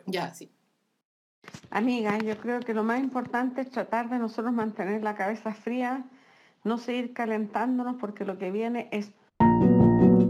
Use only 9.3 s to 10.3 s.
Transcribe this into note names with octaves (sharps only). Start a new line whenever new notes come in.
A#1 A#5
A#2 F#3 B3
A#1
A#2 F#3 B3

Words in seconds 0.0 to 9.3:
Ya, sí. Amiga, yo creo que lo más importante es tratar de nosotros mantener la cabeza fría, no seguir calentándonos porque lo que viene es